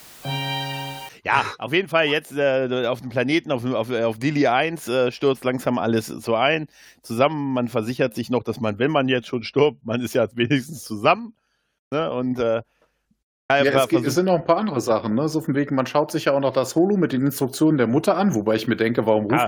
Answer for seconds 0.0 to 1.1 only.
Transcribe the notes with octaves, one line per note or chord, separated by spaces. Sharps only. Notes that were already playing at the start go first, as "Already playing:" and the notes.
C#3 G5 A#5